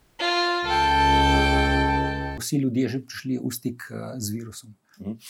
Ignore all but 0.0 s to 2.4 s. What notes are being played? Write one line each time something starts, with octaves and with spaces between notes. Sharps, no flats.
F4
C#2 A4 G5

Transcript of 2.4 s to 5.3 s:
vsi ljudje že prišli v stik z virusom. Mhm.